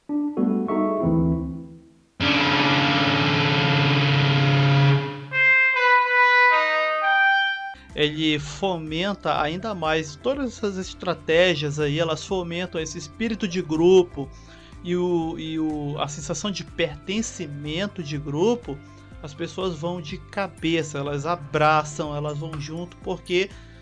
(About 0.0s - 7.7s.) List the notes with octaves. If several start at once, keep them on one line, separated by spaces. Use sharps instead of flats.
D4
G3 A3 B3 F#4 A4
D#4 G#4 A4 E5 C#6
D2 E3 C4 E4
C#3 D4
C5
B4
B4
D#4
G5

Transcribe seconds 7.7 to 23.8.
ele fomenta ainda mais todas essas estratégias aí, elas fomentam esse espírito de grupo e, o, e o, a sensação de pertencimento de grupo. As pessoas vão de cabeça, elas abraçam, elas vão junto, porque